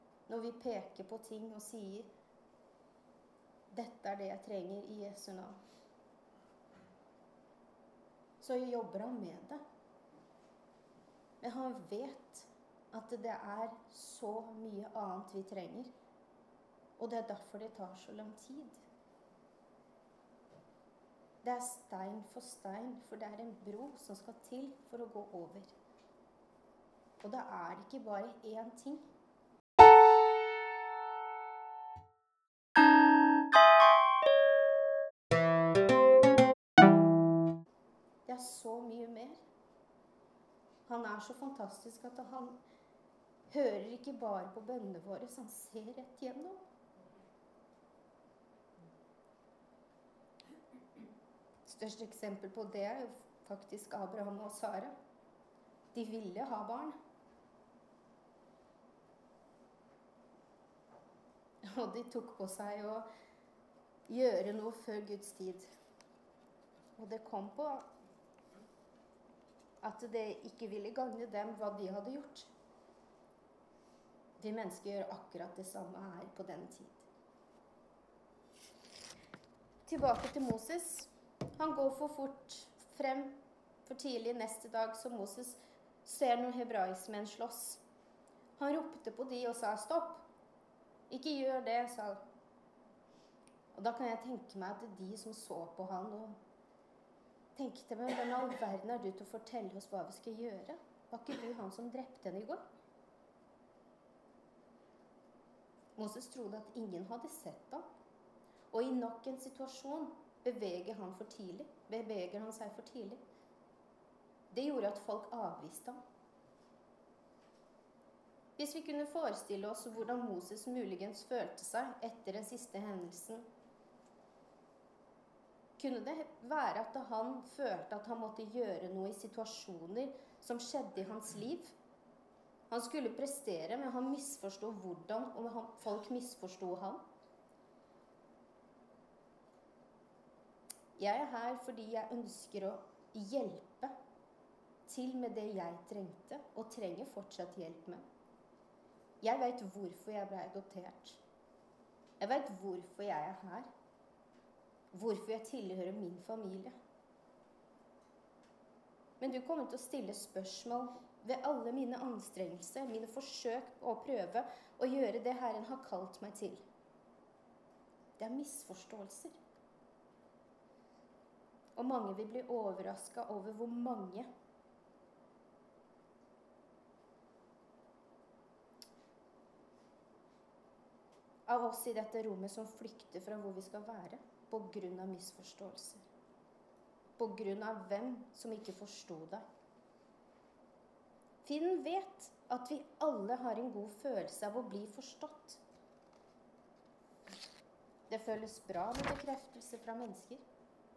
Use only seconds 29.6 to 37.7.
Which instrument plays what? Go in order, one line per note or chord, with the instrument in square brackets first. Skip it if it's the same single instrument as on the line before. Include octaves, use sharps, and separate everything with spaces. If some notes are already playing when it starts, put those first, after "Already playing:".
[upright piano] A4 F#5 A5 A#5
[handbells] C#4 D#4 A5 A#5 G6 G#6
E5 G#5 C6 D#6 G6 A6
G5 C6 C#6
C#5 D#5
[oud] E3
G3
C4
C#4
C4
[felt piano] E3 [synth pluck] G3 F#5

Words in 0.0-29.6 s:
når vi peker på ting og sier 'Dette er det jeg trenger i Jesu navn', så jobber han med det. Men han vet at det er så mye annet vi trenger. Og det er derfor det tar så lang tid. Det er stein for stein, for det er en bro som skal til for å gå over. Og da er det ikke bare én ting.